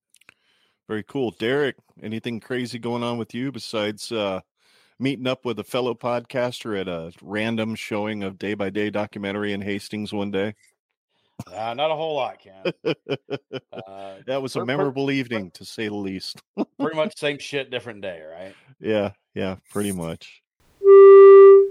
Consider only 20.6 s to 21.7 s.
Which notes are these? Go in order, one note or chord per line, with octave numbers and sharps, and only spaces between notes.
G4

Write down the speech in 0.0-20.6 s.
Very cool. Derek, anything crazy going on with you besides uh, meeting up with a fellow podcaster at a random showing of day by day documentary in Hastings one day? Uh, not a whole lot, Ken. Uh, That was a memorable evening, to say the least. pretty much same shit, different day, right? Yeah, yeah, pretty much.